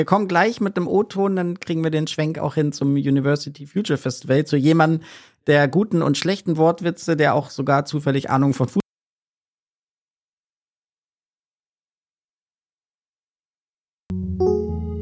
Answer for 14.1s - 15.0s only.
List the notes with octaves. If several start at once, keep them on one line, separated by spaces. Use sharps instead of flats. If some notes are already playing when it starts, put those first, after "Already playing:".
Already playing: F#2 F#3
E2
F#4
A3 G#4
E2